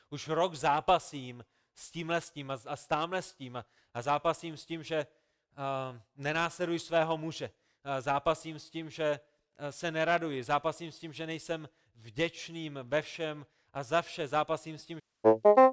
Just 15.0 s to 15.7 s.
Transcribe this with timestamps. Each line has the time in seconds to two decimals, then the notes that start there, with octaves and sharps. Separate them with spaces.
15.24 A2
15.45 G#3
15.57 C4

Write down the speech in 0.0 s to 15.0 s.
už rok zápasím s tímhle s tím a, a s támhle s tím a, a zápasím s tím, že uh, nenásleduji svého muže. Uh, zápasím s tím, že se neraduji. Zápasím s tím, že nejsem vděčným ve všem a za vše. Zápasím s tím,